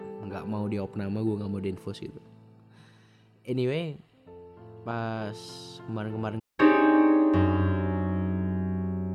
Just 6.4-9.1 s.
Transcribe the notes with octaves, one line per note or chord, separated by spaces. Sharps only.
C4 D4 D#4 G4 G#4 C#5
F#2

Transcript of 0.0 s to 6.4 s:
nggak mau di opname, gue nggak mau diinfus gitu. Anyway, pas kemarin-kemarin